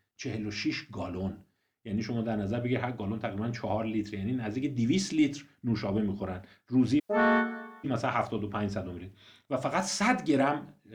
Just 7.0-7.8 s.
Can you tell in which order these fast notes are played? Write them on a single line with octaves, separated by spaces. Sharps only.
G#3 A4 A#3 F#4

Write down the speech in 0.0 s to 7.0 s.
46 گالون. یعنی شما در نظر بگیر هر گالون تقریبا 4 لیتر یعنی نزدیک 200 لیتر نوشابه می‌خورن. روزی